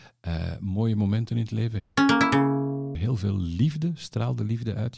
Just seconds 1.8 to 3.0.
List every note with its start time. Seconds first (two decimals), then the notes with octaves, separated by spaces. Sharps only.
1.97 C#4
2.09 A#3
2.21 E4
2.32 C#3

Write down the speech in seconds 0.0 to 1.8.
eh, mooie momenten in het leven.